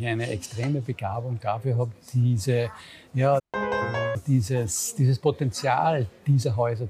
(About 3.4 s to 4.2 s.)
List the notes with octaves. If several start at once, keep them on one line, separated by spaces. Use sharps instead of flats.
G#3 C5
B4
C5
A#2
C#5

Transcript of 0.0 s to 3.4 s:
eine extreme Begabung dafür habt, diese, ja,